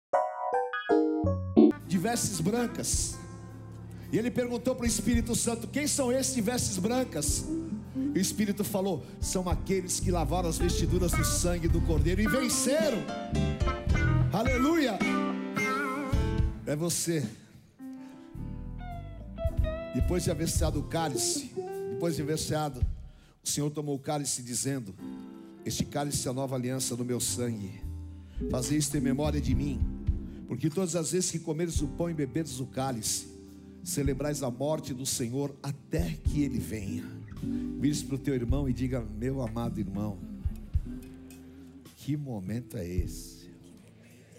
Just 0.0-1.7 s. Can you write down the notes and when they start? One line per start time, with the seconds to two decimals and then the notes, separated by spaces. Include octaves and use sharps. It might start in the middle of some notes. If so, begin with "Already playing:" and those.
0.13 C#5 D#5 F5 F#5 A#5 B5
0.53 B4 G5 A5
0.73 D#6 F#6 G#6
0.89 D#4 G#4 A#4 F5
1.24 F#2 C#5
1.57 A3 A#3 D4 D#4 F4 F#4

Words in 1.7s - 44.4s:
de vestes brancas. E ele perguntou para o Espírito Santo: Quem são esses de vestes brancas? E o Espírito falou: São aqueles que lavaram as vestiduras do sangue do Cordeiro e venceram. Aleluia! É você. Depois de haver ceado o cálice, depois de haver ceado, o Senhor tomou o cálice dizendo: Este cálice é a nova aliança do meu sangue. Fazer isto em memória de mim, porque todas as vezes que comeres o pão e beberes o cálice, celebrais a morte do Senhor até que ele venha. Vire para o teu irmão e diga: Meu amado irmão, que momento é esse?